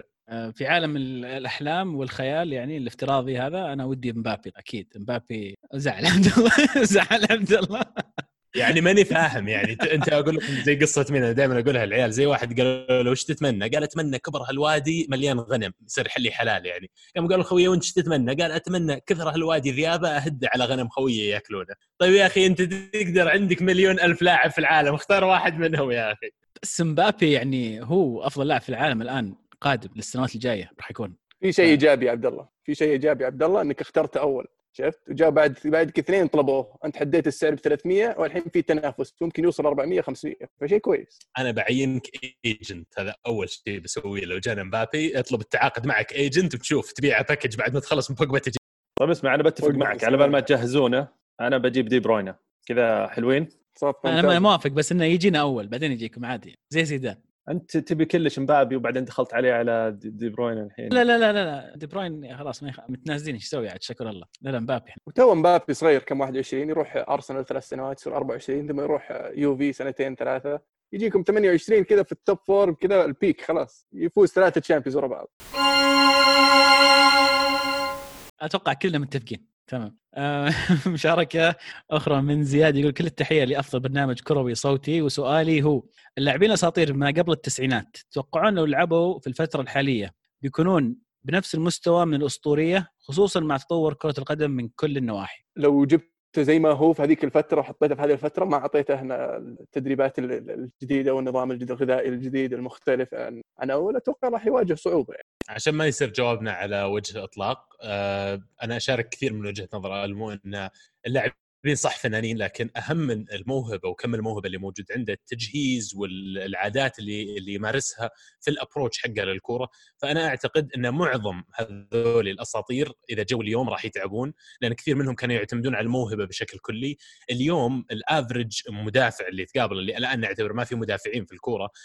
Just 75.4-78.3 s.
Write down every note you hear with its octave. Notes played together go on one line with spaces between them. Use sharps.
C#4 C6 F6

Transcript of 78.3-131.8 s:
أتوقع كلنا متفقين. تمام. آه، مشاركة أخرى من زياد يقول كل التحية لأفضل برنامج كروي صوتي وسؤالي هو اللاعبين الأساطير ما قبل التسعينات تتوقعون لو لعبوا في الفترة الحالية بيكونون بنفس المستوى من الأسطورية خصوصا مع تطور كرة القدم من كل النواحي لو جبته زي ما هو في هذيك الفترة وحطيته في هذه الفترة ما أعطيته هنا التدريبات ال- ال- الجديدة والنظام الجديد الغذائي الجديد المختلف عن عن أول أتوقع راح يواجه صعوبة يعني. عشان ما يصير جوابنا على وجه الإطلاق آه، أنا أشارك كثير من وجهة نظر المو إن اللاعبين صح فنانين لكن أهم من الموهبة وكم الموهبة اللي موجود عنده التجهيز والعادات اللي اللي يمارسها في ال approach حقه للكورة. فأنا أعتقد إن معظم هذول الأساطير إذا جو اليوم راح يتعبون لأن كثير منهم كانوا يعتمدون على الموهبة بشكل كلي. اليوم ال average مدافع اللي تقابل اللي الان نعتبر ما في مدافعين في الكورة.